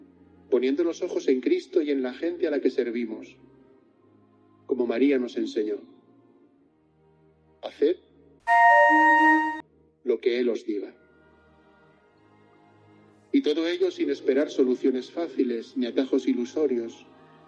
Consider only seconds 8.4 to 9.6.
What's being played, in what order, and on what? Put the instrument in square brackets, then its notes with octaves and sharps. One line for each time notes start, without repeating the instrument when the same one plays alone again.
[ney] F5 [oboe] A#5
[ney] D5
D#4
D#4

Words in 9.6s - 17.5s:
lo que Él os diga. Y todo ello sin esperar soluciones fáciles ni atajos ilusorios